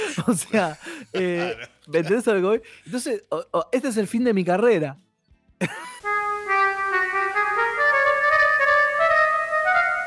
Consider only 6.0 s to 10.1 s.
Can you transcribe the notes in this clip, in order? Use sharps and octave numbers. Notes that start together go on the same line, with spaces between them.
G#4
G4
F#4
G4
G#4
A#4
D5
C#5
D5
D5
D#5
D5
C#5
D5
E5
D#5
D#5
F#5
F5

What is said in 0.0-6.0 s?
O sea, eh. ¿me entendés a lo que voy? Entonces, este es el fin de mi carrera.